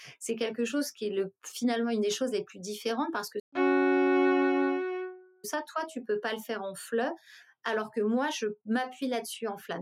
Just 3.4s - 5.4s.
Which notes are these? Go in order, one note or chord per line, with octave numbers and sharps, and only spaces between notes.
C#4 F#4